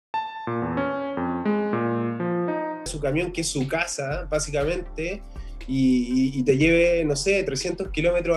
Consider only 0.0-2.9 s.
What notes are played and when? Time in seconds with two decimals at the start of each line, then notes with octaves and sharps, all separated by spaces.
0.14 A5
0.47 A#2
0.62 E2
0.77 C#4
1.17 F2
1.45 G#3
1.73 A#2
2.20 F3
2.48 D#4